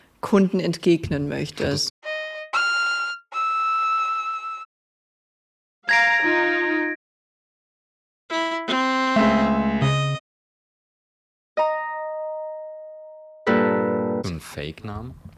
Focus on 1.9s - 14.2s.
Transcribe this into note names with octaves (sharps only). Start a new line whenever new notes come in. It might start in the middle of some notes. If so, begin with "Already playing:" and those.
D#5
F6
E6
F5 A#5 G#6 A#6 D7
D#4 F4
E4
C4
C#2 A3 E5
C#3 D#5
D#5 A#5
G2 A#2 A4 B4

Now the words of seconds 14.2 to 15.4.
du einen Fake-Namen?